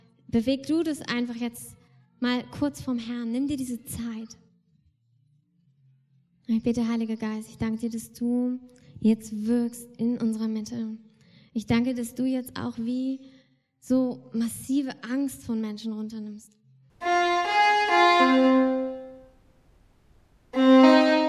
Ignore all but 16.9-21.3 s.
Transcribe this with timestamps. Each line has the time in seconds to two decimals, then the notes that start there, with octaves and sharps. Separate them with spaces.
17.03 F4
17.46 G#4
17.90 F4
18.20 C4
20.54 C4
20.84 D#4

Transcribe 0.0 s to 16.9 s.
beweg du das einfach jetzt mal kurz vom Herrn. Nimm dir diese Zeit. Ich bitte, Heiliger Geist, ich danke dir, dass du jetzt wirkst in unserer Mitte. Ich danke, dass du jetzt auch wie so massive Angst von Menschen runternimmst.